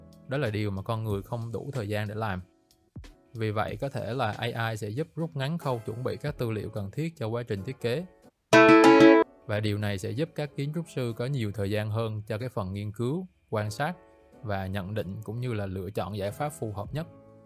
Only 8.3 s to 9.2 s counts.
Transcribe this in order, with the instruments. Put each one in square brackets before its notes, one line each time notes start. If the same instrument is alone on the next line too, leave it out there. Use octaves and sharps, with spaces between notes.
[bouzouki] A3 [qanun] E4
[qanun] E4
[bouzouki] C#4 [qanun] E4
[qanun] E4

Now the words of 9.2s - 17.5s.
và điều này sẽ giúp các kiến trúc sư có nhiều thời gian hơn cho cái phần nghiên cứu, quan sát và nhận định cũng như là lựa chọn giải pháp phù hợp nhất.